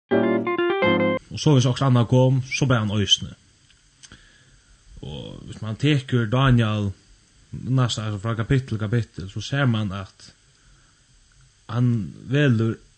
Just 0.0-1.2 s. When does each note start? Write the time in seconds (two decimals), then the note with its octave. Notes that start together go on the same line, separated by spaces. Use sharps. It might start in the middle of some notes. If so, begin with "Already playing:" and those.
0.11 A#2 G3 C#4 E4 G4
0.23 F4
0.47 F4
0.58 F4
0.70 G4
0.82 G#2 F3 C4 C5
1.00 C5